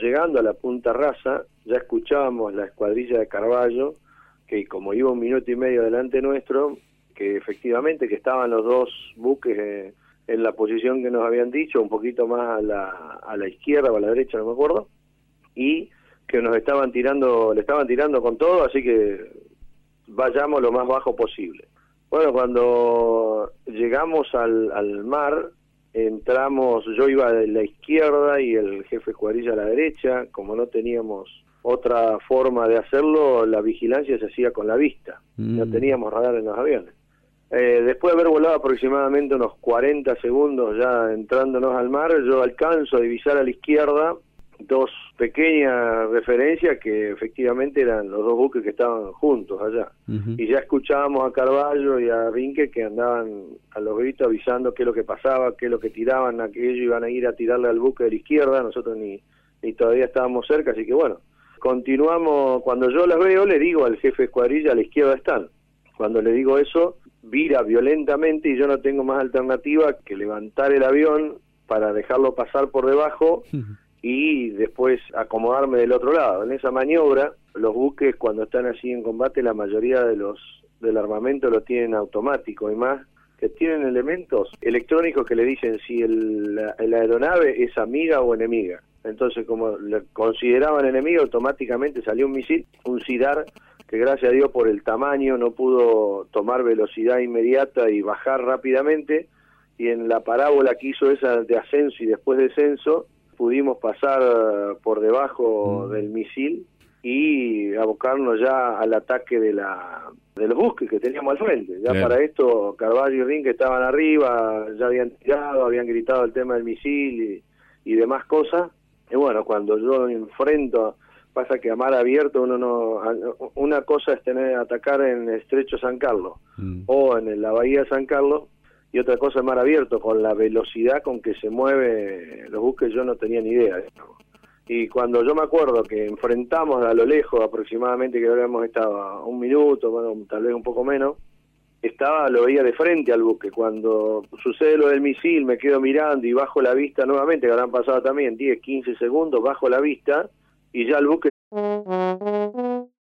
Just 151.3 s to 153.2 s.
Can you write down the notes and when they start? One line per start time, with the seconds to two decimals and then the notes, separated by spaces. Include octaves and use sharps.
151.54 G#3
151.87 F#3
152.21 G#3
152.55 B3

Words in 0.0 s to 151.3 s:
llegando a la Punta Rasa, ya escuchábamos la escuadrilla de Carballo, que como iba un minuto y medio delante nuestro, que efectivamente que estaban los dos buques eh, en la posición que nos habían dicho, un poquito más a la, a la izquierda o a la derecha, no me acuerdo, y que nos estaban tirando, le estaban tirando con todo, así que vayamos lo más bajo posible. Bueno, cuando llegamos al, al mar, entramos, yo iba de la izquierda y el jefe Cuadrilla a la derecha, como no teníamos otra forma de hacerlo, la vigilancia se hacía con la vista, no mm. teníamos radar en los aviones. Eh, después de haber volado aproximadamente unos 40 segundos ya entrándonos al mar, yo alcanzo a divisar a la izquierda dos pequeñas referencias que efectivamente eran los dos buques que estaban juntos allá. Y ya escuchábamos a Carballo y a Rinque que andaban a los gritos avisando qué es lo que pasaba, qué es lo que tiraban, a que ellos iban a ir a tirarle al buque de la izquierda, nosotros ni, ni todavía estábamos cerca, así que bueno, continuamos, cuando yo las veo le digo al jefe de escuadrilla a la izquierda están. Cuando le digo eso, vira violentamente y yo no tengo más alternativa que levantar el avión para dejarlo pasar por debajo y después acomodarme del otro lado. En esa maniobra, los buques cuando están así en combate, la mayoría de los del armamento lo tienen automático y más que tienen elementos electrónicos que le dicen si el, la, aeronave es amiga o enemiga. Entonces, como le consideraban enemigo, automáticamente salió un misil, un SIDAR, que gracias a Dios por el tamaño no pudo tomar velocidad inmediata y bajar rápidamente, y en la parábola que hizo esa de ascenso y después descenso, pudimos pasar por debajo mm. del misil y abocarnos ya al ataque de la de los buques que teníamos al frente. Ya para esto Carvalho y Ring que estaban arriba, ya habían tirado, habían gritado el tema del misil y, y demás cosas. Y bueno, cuando yo enfrento pasa que a mar abierto uno no una cosa es tener atacar en estrecho San Carlos mm. o en la bahía San Carlos y otra cosa es mar abierto con la velocidad con que se mueve los buques yo no tenía ni idea y cuando yo me acuerdo que enfrentamos a lo lejos aproximadamente que habíamos estado un minuto bueno tal vez un poco menos estaba lo veía de frente al buque. Cuando sucede lo del misil me quedo mirando y bajo la vista nuevamente que habrán pasado también 10 15 segundos bajo la vista y ya el buque